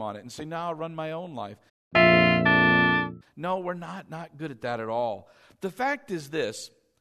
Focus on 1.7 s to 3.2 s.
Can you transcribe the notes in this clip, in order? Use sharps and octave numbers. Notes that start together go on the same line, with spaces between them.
A#1 F2 F4 E5
D4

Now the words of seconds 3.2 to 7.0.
No, we're not not good at that at all. The fact is this